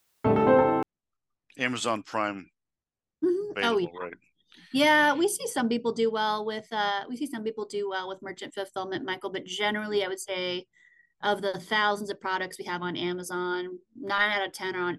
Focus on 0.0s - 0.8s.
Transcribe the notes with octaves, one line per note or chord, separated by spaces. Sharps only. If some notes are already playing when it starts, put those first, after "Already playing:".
F2 D3 G3 A3 A4
A3 A4
C4 C5
A4 A5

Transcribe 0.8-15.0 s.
Amazon Prime. Mm-hmm. Oh yeah. Right? Yeah, we see some people do well with uh we see some people do well with merchant fulfillment, Michael, but generally I would say of the thousands of products we have on Amazon, nine out of 10 are on